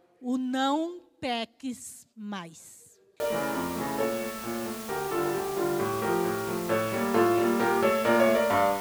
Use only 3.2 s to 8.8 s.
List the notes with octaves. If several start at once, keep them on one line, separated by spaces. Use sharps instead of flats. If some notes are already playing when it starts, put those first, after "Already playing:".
Already playing: A#4 D5
C#3 E3 A3
F2
C#3 E3 A3
A#2 A4 C#5
A3
A#2
A3
D2 G4 A#4
D3 G3 F4 A4
A4
D2 G4
D3 G3 F4
A2 G4
F3 A3 G4 A#4
A2
F3 A3
A2 A4 C#5
G3 A#3
A2 F4 A4
G3 A#3
A#2 G4 A#4
A3 A4 C#5
A#2 A#4 D5
C#5 E5
A3
A#4 D5
G2 D5 F5